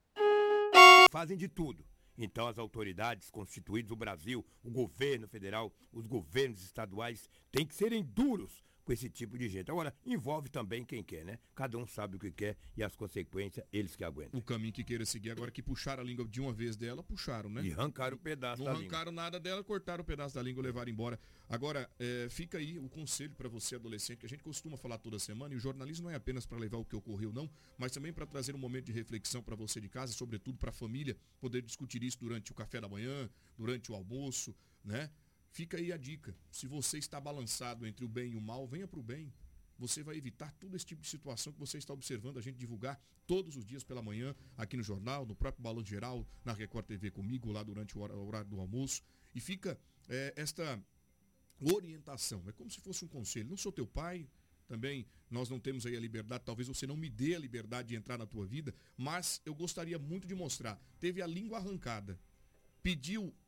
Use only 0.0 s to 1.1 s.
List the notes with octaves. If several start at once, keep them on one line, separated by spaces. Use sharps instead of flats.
G#4
F#4 F5 C#6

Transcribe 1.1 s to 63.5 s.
fazem de tudo. Então, as autoridades constituídas do Brasil, o governo federal, os governos estaduais, têm que serem duros com esse tipo de gente. Agora, envolve também quem quer, né? Cada um sabe o que quer e as consequências, eles que aguentam. O caminho que queira seguir. Agora que puxaram a língua de uma vez dela, puxaram, né? E arrancaram o pedaço Não da arrancaram língua. nada dela, cortaram o pedaço da língua e levaram embora. Agora, é, fica aí o conselho para você, adolescente, que a gente costuma falar toda semana, e o jornalismo não é apenas para levar o que ocorreu, não, mas também para trazer um momento de reflexão para você de casa, sobretudo para a família, poder discutir isso durante o café da manhã, durante o almoço, né? Fica aí a dica. Se você está balançado entre o bem e o mal, venha para o bem você vai evitar todo esse tipo de situação que você está observando a gente divulgar todos os dias pela manhã, aqui no jornal, no próprio Balão Geral, na Record TV comigo, lá durante o horário do almoço. E fica é, esta orientação. É como se fosse um conselho. Não sou teu pai, também nós não temos aí a liberdade, talvez você não me dê a liberdade de entrar na tua vida, mas eu gostaria muito de mostrar. Teve a língua arrancada. Pediu